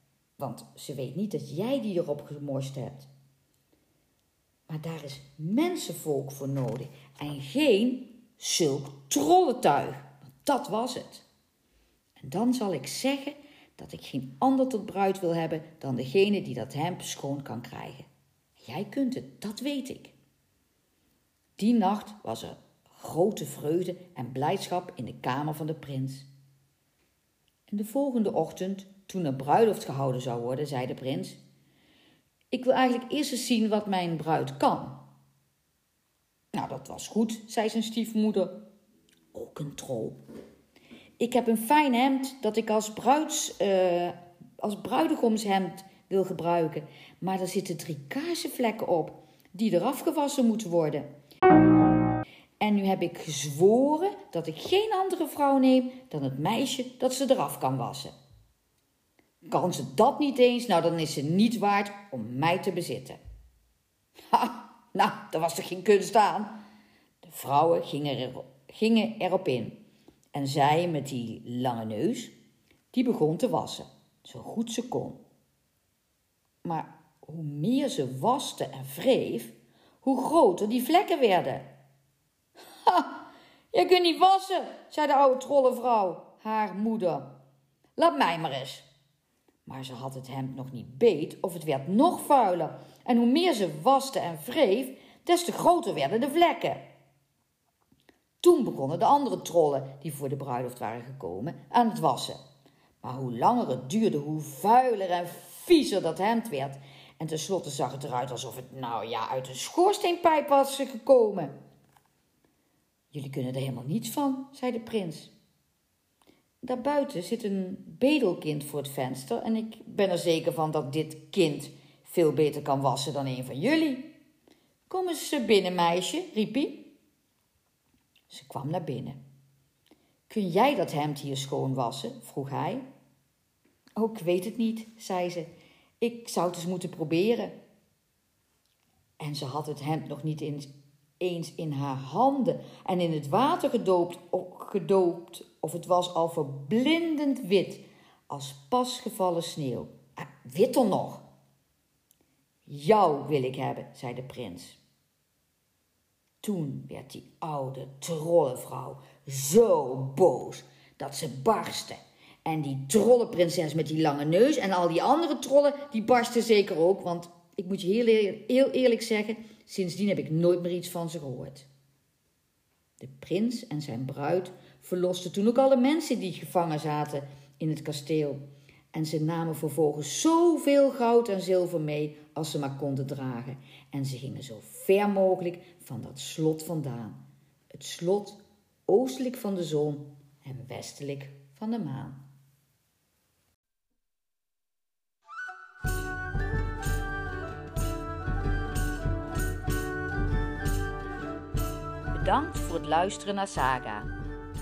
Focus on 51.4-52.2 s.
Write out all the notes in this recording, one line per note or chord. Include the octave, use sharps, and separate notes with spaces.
F#4
A#1 D#4
A#1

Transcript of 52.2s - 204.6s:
En nu heb ik gezworen dat ik geen andere vrouw neem dan het meisje dat ze eraf kan wassen. Kan ze dat niet eens, nou dan is ze niet waard om mij te bezitten. Ha, nou, daar was er geen kunst aan. De vrouwen gingen, gingen erop in. En zij met die lange neus, die begon te wassen, zo goed ze kon. Maar hoe meer ze waste en wreef, hoe groter die vlekken werden. Je kunt niet wassen, zei de oude trollenvrouw, haar moeder. Laat mij maar eens. Maar ze had het hemd nog niet beet of het werd nog vuiler. En hoe meer ze waste en wreef, des te groter werden de vlekken. Toen begonnen de andere trollen, die voor de bruiloft waren gekomen, aan het wassen. Maar hoe langer het duurde, hoe vuiler en viezer dat hemd werd. En tenslotte zag het eruit alsof het nou ja uit een schoorsteenpijp was gekomen. Jullie kunnen er helemaal niets van, zei de prins. Daarbuiten zit een bedelkind voor het venster en ik ben er zeker van dat dit kind veel beter kan wassen dan een van jullie. Kom eens binnen, meisje, riep hij. Ze kwam naar binnen. Kun jij dat hemd hier schoon wassen? vroeg hij. Oh, ik weet het niet, zei ze. Ik zou het eens moeten proberen. En ze had het hemd nog niet eens in haar handen en in het water gedoopt, gedoopt of het was al verblindend wit, als pasgevallen sneeuw. Ah, witter nog. Jou wil ik hebben, zei de prins. Toen werd die oude trollenvrouw zo boos dat ze barstte. En die trollenprinses met die lange neus en al die andere trollen, die barsten zeker ook. Want ik moet je heel eerlijk zeggen, sindsdien heb ik nooit meer iets van ze gehoord. De prins en zijn bruid verlosten toen ook alle mensen die gevangen zaten in het kasteel. En ze namen vervolgens zoveel goud en zilver mee als ze maar konden dragen. En ze gingen zo ver mogelijk van dat slot vandaan. Het slot oostelijk van de zon en westelijk van de maan. Bedankt voor het luisteren naar Saga.